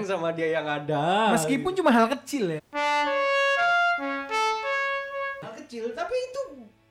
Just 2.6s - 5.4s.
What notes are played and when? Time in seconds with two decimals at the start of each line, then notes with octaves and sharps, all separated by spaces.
2.75 D4
3.07 C#5
3.58 F5
3.99 C#4
4.30 A4
4.65 C#5
5.11 C#5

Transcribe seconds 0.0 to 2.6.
sama dia yang ada Meskipun cuma hal kecil ya.